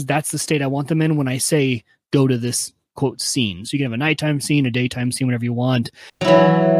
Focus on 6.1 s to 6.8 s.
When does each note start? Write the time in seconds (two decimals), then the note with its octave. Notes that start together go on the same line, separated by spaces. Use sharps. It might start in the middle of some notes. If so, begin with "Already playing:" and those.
6.21 F#3
6.24 E4
6.28 E3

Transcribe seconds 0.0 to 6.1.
That's the state i want them in when i say go to this quote scene. So you can have a nighttime scene a daytime scene whatever you want.